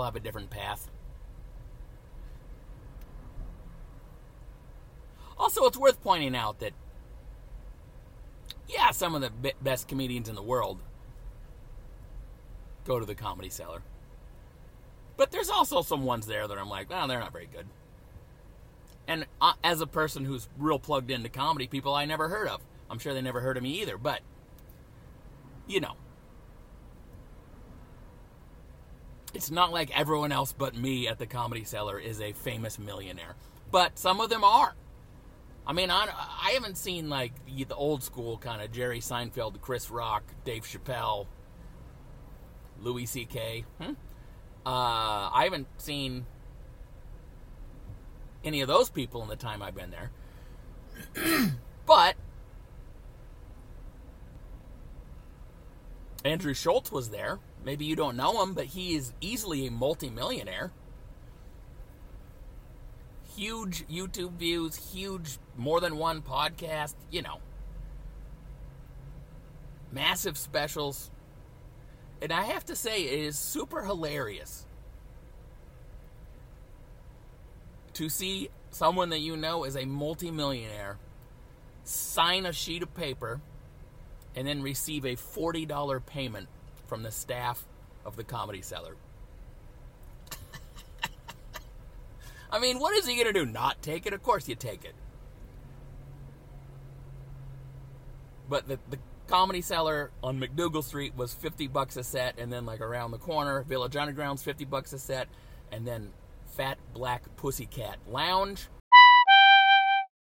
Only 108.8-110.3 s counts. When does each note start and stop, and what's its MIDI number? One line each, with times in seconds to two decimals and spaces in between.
108.92 109.22 83
109.27 110.01 79